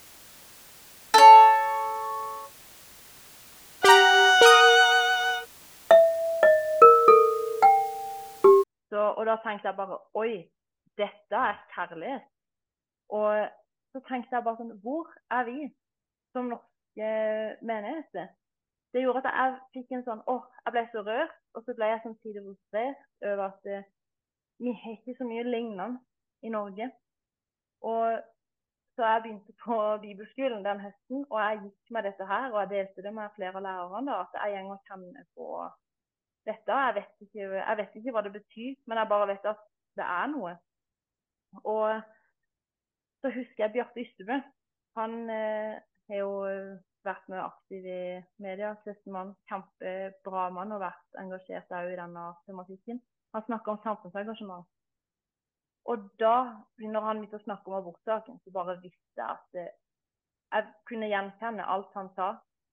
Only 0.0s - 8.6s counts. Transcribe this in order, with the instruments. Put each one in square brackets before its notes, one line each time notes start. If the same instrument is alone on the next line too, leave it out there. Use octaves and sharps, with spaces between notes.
[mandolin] A4 C#5
[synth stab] G4 A#5 [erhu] F#5
[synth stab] A#4 D#6
[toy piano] E5
D#5
A#4
A4
G5
G4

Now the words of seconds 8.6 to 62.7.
Så, og da tenkte jeg bare Oi, dette er kjærlighet. Og så tenkte jeg bare sånn Hvor er vi som norske menigheter? Det gjorde at jeg fikk en sånn Å, jeg ble så rørt. Og så ble jeg samtidig frustrert over at uh, vi har ikke så mye lignende i Norge. Og så jeg begynte på bibelskolen den høsten, og jeg gikk med dette her, og jeg delte det med flere av lærerne. At jeg går og kjenner på dette. Jeg vet, ikke, jeg vet, ikke, hva det betyr, men jeg bare vet at det er noe. Og så husker jeg Bjarte Ystebø. Han eh, jo vært med aktiv i media. Søstermann, kjempebra mann og vært engasjert òg i denne tematikken. Han snakker om samfunnsengasjement. Og da, når han begynte å snakke om abortsaken, så bare visste jeg at eh, jeg kunne gjenkjenne alt han sa.